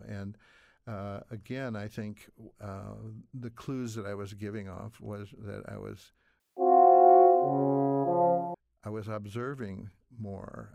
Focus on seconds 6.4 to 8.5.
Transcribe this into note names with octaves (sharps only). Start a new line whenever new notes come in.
C4 F4 F#4
C#3
F3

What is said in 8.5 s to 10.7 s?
I was observing more.